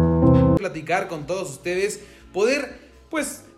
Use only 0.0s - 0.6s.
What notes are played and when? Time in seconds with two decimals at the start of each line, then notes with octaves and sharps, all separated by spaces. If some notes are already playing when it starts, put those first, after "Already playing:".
Already playing: E2
0.22 C2 C4